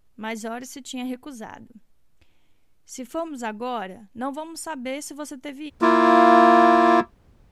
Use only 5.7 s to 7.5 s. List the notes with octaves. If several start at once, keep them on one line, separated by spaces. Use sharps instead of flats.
A#3 E4 F4